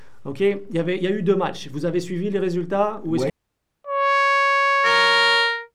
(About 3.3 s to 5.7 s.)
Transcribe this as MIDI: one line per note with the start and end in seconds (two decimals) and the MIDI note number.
3.87 5.48 73
4.85 5.60 70